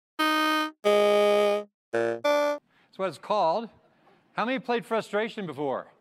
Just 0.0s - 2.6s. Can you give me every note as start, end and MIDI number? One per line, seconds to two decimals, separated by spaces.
0.19 0.64 63
0.85 1.57 56
1.94 2.13 46
2.25 2.52 62